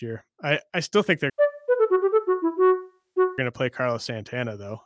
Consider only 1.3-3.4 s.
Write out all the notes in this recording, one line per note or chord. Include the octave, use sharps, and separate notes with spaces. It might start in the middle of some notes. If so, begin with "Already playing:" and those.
D5
B4
A4
F#4
G4
A4
F#4
E4
F#4
F#4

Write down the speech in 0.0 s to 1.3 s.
year. I, I still think they're